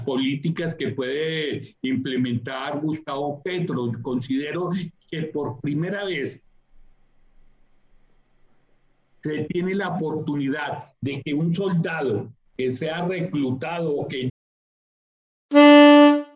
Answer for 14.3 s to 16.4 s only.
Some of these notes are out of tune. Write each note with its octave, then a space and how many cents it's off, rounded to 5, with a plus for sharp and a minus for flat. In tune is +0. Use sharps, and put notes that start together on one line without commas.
D4 -10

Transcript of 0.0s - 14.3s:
políticas que puede implementar Gustavo Petro. Considero que por primera vez se tiene la oportunidad de que un soldado que sea reclutado que